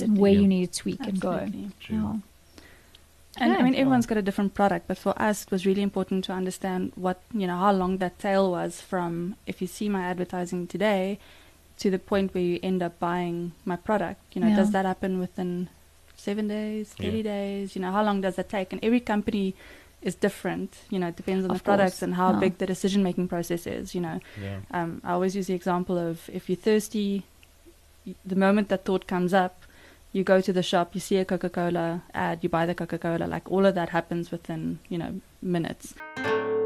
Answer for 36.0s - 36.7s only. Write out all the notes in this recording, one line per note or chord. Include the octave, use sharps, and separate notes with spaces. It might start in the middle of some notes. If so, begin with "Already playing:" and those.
Already playing: D#4
C4
A2 F#3 A3 D4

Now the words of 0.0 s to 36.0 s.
and where Yeah. you need to tweak and go. True. Yeah. And I Okay. mean, everyone's got a different product, but for us, it was really important to understand what, you know, how long that tail was from if you see my advertising today to the point where you end up buying my product. You know, Yeah. does that happen within seven days, 30 Yeah. days? You know, how long does that take? And every company is different. You know, it depends on Of the products and how yeah. big the decision making process is, you know. Yeah. Um, I always use the example of if you're thirsty, the moment that thought comes up, you go to the shop, you see a Coca Cola ad, you buy the Coca Cola. Like all of that happens within, you know, minutes.